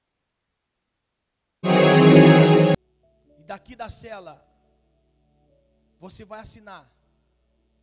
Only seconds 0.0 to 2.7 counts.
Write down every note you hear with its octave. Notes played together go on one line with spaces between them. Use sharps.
D#3 E3 F#3 C4 G#4 C#5